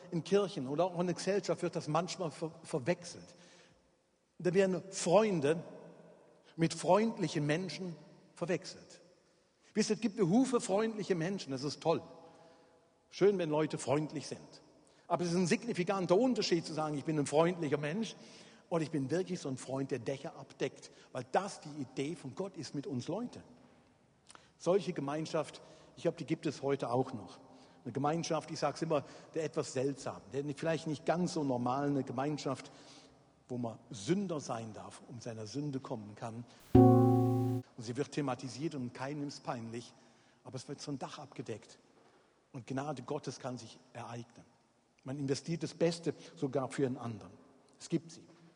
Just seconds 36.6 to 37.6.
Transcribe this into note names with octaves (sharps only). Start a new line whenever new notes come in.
A#2 C4 F#4